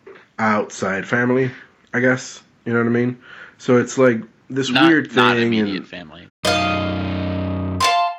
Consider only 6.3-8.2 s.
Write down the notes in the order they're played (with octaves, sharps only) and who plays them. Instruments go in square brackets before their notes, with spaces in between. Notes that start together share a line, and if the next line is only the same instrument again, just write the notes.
[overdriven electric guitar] F#2 D#4 [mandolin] D#5 F5
[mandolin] F5 A5 C6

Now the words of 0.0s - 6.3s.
outside family, I guess. You know what I mean? So it's like this Not, weird thing. not immediate and, family.